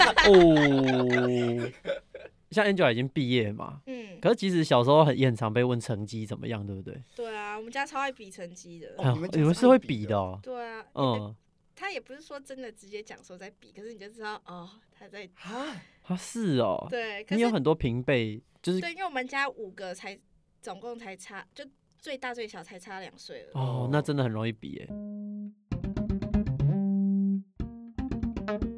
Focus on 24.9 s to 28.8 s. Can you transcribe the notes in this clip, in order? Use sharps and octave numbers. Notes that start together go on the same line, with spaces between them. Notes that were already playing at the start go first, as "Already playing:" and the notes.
Already playing: G#3
F3
G3
G#3
G3
G#3
G#3
C3
C#3
G3
A#3
C4
A#3
A#3
G3
G#3
A#3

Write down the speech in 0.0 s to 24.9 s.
哦。像 Angela 已经毕业嘛，嗯，可是其实小时候很也很常被问成绩怎么样，对不对？对啊，我们家超爱比成绩的。你们是会比的哦？对啊，嗯。他也不是说真的直接讲说在比，可是你就知道哦，他在啊，他是哦，对，你有很多平辈，就是对，因为我们家五个才总共才差，就最大最小才差两岁了。哦，那真的很容易比耶。